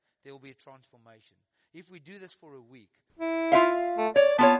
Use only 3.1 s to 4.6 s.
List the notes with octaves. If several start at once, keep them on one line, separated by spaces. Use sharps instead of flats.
E4
F4 E5 F5
A3
C#5 D5
B3 F4 C#5 A5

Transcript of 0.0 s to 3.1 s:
there will be a transformation. If we do this for a week,